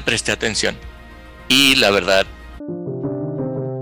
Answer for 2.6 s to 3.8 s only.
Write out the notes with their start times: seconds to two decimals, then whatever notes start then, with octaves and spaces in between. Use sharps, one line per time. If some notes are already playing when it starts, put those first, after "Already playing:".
Already playing: D4
2.68 F3
2.86 C3
3.03 C3 D4
3.21 D#3
3.38 C3 C4
3.56 C3